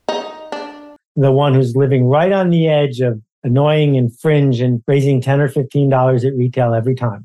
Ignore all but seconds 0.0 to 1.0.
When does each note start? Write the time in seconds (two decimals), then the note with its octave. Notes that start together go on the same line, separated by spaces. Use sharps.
0.09 D#4
0.52 D4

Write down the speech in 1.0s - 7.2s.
the one who's living right on the edge of annoying and fringe and raising 10 or $15 at retail every time.